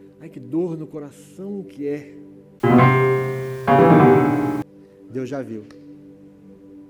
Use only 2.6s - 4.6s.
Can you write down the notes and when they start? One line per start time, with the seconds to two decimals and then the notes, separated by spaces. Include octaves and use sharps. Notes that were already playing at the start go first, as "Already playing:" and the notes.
2.63 A#2
2.70 B2
2.78 C3
3.68 C#3
3.78 E3
3.90 D#3
4.00 D3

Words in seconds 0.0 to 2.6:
Ai, que dor no coração que é.